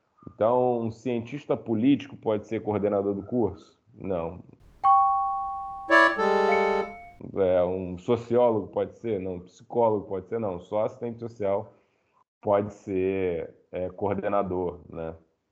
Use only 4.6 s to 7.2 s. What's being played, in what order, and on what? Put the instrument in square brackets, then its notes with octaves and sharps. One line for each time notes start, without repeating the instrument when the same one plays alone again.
[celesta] G5 C#6
[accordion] E4 C#5 D5
G3 G#3 A4
[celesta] F5 C#7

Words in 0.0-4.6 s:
Então, um cientista político pode ser coordenador do curso? Não.